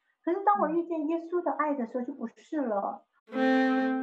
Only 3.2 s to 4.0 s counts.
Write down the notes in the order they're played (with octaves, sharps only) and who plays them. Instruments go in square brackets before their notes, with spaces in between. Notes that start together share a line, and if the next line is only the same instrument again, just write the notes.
[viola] A3 C4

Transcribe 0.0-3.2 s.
可是当我遇见耶稣的爱的时候，就不是了。